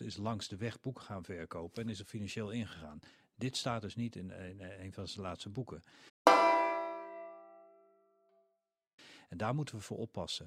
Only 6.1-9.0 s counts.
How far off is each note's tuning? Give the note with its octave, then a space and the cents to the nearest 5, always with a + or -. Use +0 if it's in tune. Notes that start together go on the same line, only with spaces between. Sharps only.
G3 +0 E4 +30 G4 +0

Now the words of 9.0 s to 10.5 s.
En daar moeten we voor oppassen.